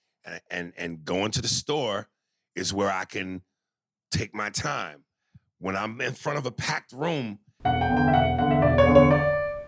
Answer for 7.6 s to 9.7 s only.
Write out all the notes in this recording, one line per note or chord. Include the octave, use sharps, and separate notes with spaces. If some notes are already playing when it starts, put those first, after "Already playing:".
E1 F#5
G5
E2 D3
G5
E5
E1 F#5
E2 D3 F#5
E5
E1 D5
C#5
E2 D3
C#5
D5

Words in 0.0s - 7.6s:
and and and going to the store is where I can take my time. When I'm in front of a packed room,